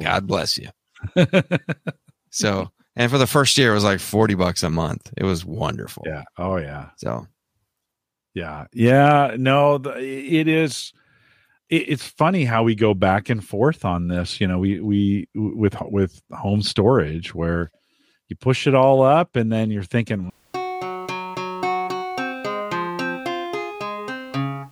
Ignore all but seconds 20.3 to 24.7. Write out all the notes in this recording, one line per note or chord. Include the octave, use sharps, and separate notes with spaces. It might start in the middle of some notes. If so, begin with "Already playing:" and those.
F#4
F#3
F#3
F#3
F#4
F#4
C4
G#3
F3
C4
F4
G#4
G#3
C4
C#3